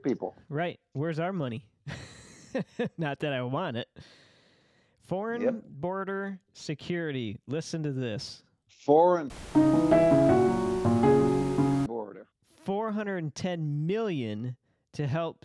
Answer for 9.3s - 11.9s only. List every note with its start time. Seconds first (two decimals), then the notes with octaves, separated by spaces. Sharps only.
9.55 C#3 D#4
9.73 E3
9.91 E3 E4
10.11 C#3
10.28 A#2 F#4
10.48 F#3
10.66 F#3
10.85 A#2
11.03 C#3 G#4
11.21 F#3
11.40 F#3
11.58 C#3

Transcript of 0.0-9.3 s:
people. right. Where's our money? Not that I want it. Foreign Yep. border security. Listen to this. Foreign